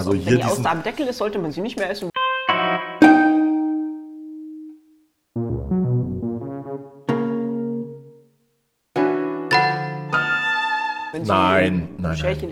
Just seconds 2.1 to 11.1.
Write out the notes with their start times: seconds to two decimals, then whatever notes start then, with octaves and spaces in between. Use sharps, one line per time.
2.16 C5
2.49 F3 F#3 D#4 E4 F#4
3.02 D#4 G5
5.36 A#2
5.50 C#2
5.71 F#3
5.84 B2
6.03 F#1
6.22 A#2
6.41 C#3
6.65 C#3
7.09 C#3 A#3
8.96 E3 C#4 D4 F#4 B4
9.51 D3 F3 F#5 B5 A6
10.13 B3 D#4 A5 D#6 F6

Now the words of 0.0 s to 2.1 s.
Also wenn die Auster am Deckel ist, sollte man sie nicht mehr essen.